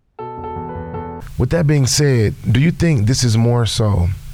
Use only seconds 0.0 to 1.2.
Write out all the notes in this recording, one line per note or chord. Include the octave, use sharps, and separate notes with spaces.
B2 A4
E1
A4
E2
B4
E2
E2 A4